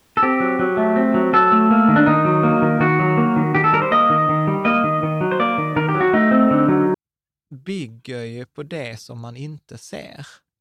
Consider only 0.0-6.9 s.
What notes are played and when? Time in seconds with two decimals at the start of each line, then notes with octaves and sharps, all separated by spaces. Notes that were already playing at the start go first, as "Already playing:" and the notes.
0.17 A4
0.23 C4 G4
0.40 F#3
0.59 F#3
0.77 A3
0.96 C4
1.14 F#3
1.33 F#3 A4
1.52 A3
1.71 A#3
1.88 D#3
1.96 D4
2.06 D#3 D#4
2.25 F#3
2.43 A#3
2.62 D#3
2.80 D#3 F#4
2.99 F#3
3.17 A#3
3.36 D#3
3.55 D#3 G4
3.64 A4
3.73 G3 A#4
3.82 C5
3.91 A#3 D#5
4.10 D#3
4.29 D#3
4.47 G3
4.65 A#3 D#5
4.84 D#3
5.03 D#3
5.21 F#3
5.31 C5
5.39 A#3 D5
5.58 D#3
5.76 D#3 A#4
5.89 G4
5.94 F#3
6.01 F#4
6.13 A3 D#4
6.31 C4
6.51 D3
6.68 F#3